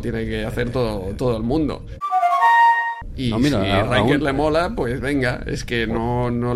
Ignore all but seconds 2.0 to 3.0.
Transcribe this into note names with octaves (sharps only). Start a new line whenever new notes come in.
D6
F#5
F5
C#6
A#5